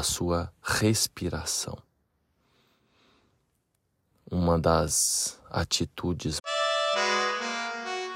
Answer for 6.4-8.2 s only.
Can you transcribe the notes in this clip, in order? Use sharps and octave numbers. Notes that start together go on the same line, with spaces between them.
D5 E5
G#3 F#4 B4
A#3
F#4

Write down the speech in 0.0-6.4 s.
sua respiração. Uma das atitudes